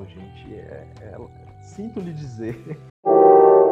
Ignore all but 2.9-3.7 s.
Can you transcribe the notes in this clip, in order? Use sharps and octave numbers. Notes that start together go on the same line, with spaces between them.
A2 D#3 E3 F#3 A3 G4